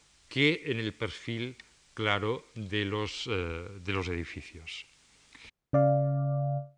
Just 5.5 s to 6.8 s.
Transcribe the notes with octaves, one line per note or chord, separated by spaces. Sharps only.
C#3 D5 F5